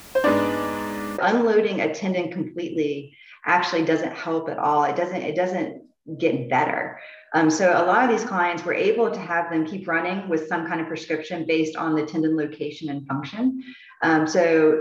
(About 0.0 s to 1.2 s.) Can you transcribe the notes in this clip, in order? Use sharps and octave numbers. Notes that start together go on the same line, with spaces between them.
C5
G#2 G#3 B3 D4 D5